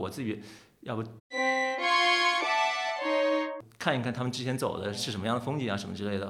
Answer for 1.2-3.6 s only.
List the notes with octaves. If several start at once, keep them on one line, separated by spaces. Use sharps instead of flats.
C4 B6
F4 C6 C#6 G#6 C#7
E5 F#5 A5 D6
D#4 C#5 C6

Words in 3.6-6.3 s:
看一看他们之前走的是什么样的风景啊，什么之类的。